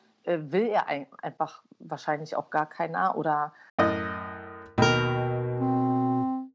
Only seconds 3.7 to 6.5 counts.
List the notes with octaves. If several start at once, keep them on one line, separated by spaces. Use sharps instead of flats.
F#2 A2 D#5
D#2 B2 A#4
C4